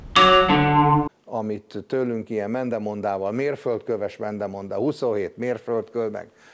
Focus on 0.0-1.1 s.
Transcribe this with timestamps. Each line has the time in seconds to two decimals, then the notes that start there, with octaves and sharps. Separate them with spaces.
0.16 F#3 D6
0.49 D3